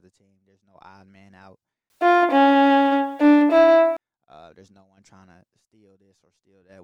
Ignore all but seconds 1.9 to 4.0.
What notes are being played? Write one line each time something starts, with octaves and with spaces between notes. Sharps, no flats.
F4
C#4
D4
E4